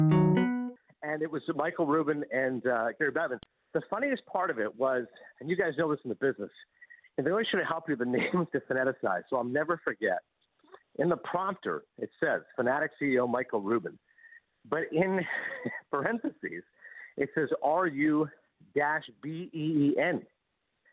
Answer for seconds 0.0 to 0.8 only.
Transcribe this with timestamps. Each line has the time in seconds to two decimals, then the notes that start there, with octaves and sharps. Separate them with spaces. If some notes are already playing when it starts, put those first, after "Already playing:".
Already playing: D#3
0.11 F#3
0.37 B3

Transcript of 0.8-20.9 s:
And it was Michael Rubin and uh, Gary Bettman. The funniest part of it was, and you guys know this in the business, and they always try to help you the names to phoneticize. So I'll never forget. In the prompter, it says Fanatic CEO Michael Rubin, but in parentheses, it says R U dash B E E N.